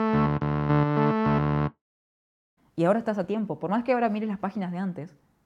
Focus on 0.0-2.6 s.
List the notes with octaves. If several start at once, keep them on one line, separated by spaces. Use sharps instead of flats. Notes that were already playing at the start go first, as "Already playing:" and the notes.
Already playing: A3
D2
D2
D3
A3
D2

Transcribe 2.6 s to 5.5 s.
Y ahora estás a tiempo, por más que ahora mires las páginas de antes,